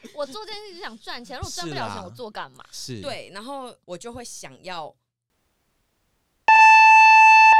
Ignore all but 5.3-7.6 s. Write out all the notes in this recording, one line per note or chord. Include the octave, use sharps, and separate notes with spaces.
A5